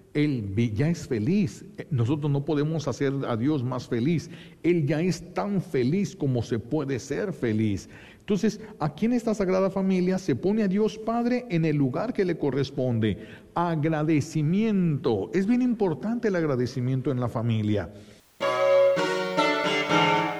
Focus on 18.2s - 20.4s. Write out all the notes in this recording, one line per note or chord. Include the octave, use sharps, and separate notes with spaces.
B2 C#5
F#3 F#4 A#4
D4 A4 E5
D3 G3
G#2 D3 E3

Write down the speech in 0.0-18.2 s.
Él ya es feliz. Nosotros no podemos hacer a Dios más feliz. Él ya es tan feliz como se puede ser feliz. Entonces, aquí en esta Sagrada Familia se pone a Dios Padre en el lugar que le corresponde. Agradecimiento. Es bien importante el agradecimiento en la familia.